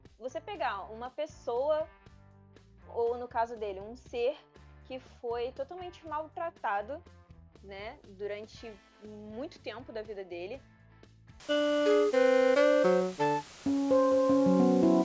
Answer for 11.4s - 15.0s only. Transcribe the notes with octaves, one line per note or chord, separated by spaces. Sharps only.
D4
G#4
C4 B4
D4 C5
F#3
D3 A5
C#4
C5
C5
C#4
F#3
B3
E4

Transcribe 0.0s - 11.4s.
você pegar uma pessoa ou no caso dele, um ser que foi totalmente maltratado, né, durante muito tempo da vida dele.